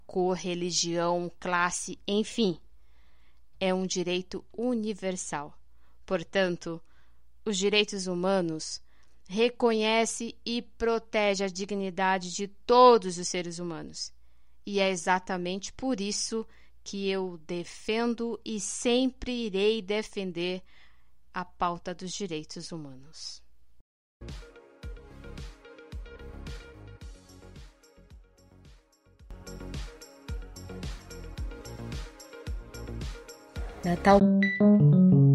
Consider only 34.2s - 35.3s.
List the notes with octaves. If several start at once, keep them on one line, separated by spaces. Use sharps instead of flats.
G3
B6
G#3
D3
F#3
C#3